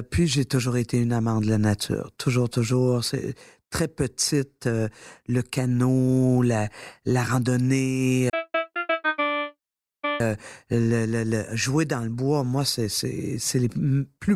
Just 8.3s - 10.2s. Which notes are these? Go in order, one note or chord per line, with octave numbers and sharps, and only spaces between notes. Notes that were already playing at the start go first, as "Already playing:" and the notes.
E4
E4
F4
E4
D#4
D4
D4